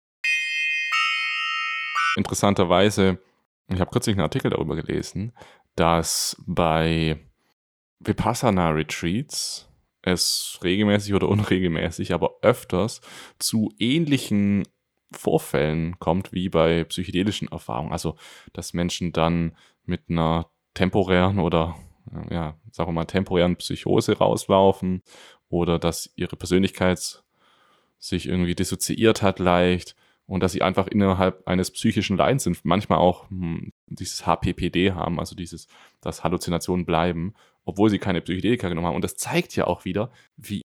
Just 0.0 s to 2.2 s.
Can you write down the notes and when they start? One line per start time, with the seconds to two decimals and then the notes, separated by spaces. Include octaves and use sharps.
0.24 A#6 C7 D#7 E7 G7
0.92 D#6 E6 A#6 C#7 E7 F7
1.95 D6 E6 F#6 C#7 D7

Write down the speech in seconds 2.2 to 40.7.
interessanterweise, ich habe kürzlich einen Artikel darüber gelesen, dass bei Vipassana Retreats es regelmäßig oder unregelmäßig, aber öfters zu ähnlichen Vorfällen kommt wie bei psychedelischen Erfahrungen. Also, dass Menschen dann mit einer temporären oder, ja, sagen wir mal, temporären Psychose rauslaufen oder dass ihre Persönlichkeit sich irgendwie dissoziiert hat leicht und dass sie einfach innerhalb eines psychischen Leidens sind, manchmal auch hm, dieses HPPD haben, also dieses, dass Halluzinationen bleiben obwohl sie keine Psychedelika genommen haben. Und das zeigt ja auch wieder, wie